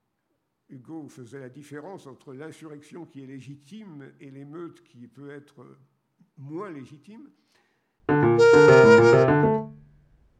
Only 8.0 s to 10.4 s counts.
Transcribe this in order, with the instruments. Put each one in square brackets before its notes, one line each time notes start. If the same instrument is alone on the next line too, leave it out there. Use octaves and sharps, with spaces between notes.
[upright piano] D3
A#2
[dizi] A#4
[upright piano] D3
C3
A2
A#2
C3
D3
A3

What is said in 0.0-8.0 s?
Hugo faisait la différence entre l'insurrection qui est légitime et l'émeute qui peut être moins légitime.